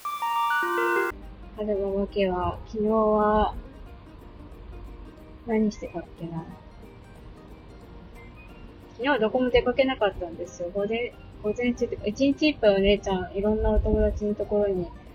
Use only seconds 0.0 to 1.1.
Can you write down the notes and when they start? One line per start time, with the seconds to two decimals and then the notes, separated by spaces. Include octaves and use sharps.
0.05 D6
0.22 A#5
0.36 D6
0.50 F#6
0.63 F4
0.78 A#4
0.96 G4